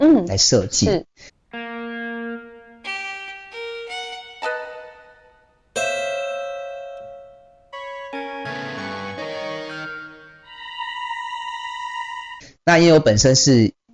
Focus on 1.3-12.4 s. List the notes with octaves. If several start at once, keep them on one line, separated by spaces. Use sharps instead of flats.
A#3
G4
A#4
F#5
B4 D#5 A5 A#5
C5 C#5 E5 F5
C#5 B5
C#4 A#4 G#5 G#6
C#3 A3 B3 G#6
G2 B4 G#5 C#6
D#4 A#4 C#5 D#5
F6 G6
A#5 B5